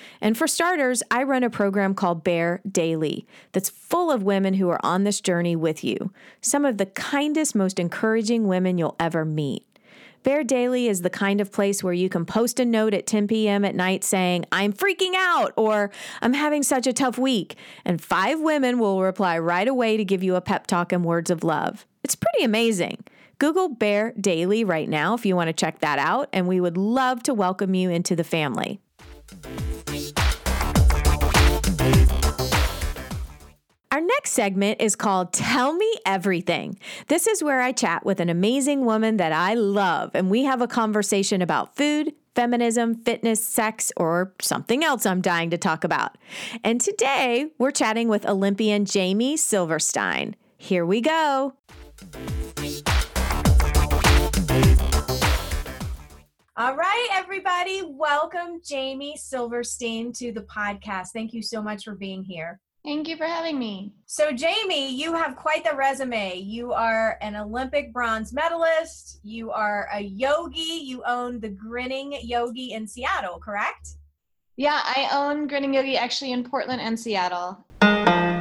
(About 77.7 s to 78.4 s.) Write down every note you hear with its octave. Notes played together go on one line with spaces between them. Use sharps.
G#3
F3